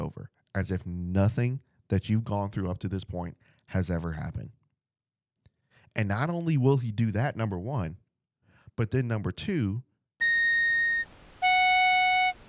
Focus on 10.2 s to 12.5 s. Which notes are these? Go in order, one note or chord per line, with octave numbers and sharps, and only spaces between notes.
A#6
F#5